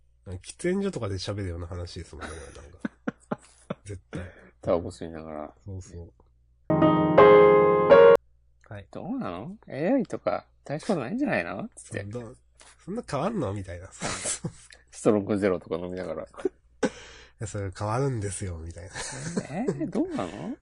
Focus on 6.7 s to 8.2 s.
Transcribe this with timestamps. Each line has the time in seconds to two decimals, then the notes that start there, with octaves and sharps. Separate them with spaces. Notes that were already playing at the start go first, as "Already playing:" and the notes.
Already playing: F2 D#3 G#3 D#4
6.82 D#4
7.18 G#4 C5
7.90 A#4 C#5